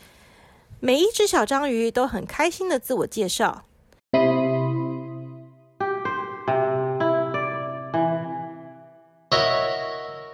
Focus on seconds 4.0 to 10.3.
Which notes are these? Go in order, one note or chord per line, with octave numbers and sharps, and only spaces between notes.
C3 E4 B5 C6 D#6
G4
C5
C3
E4
D5
E3
E4 F#4 A#4 C#5 D#5